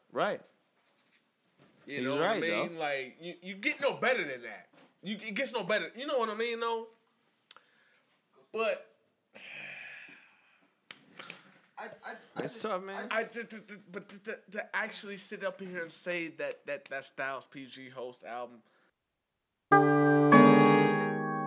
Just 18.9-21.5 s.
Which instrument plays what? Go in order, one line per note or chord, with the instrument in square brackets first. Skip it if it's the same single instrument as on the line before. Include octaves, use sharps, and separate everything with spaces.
[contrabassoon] D3 [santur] G4
[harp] D#3 G#3 B3 [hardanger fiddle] G#4 A#4 [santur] C#5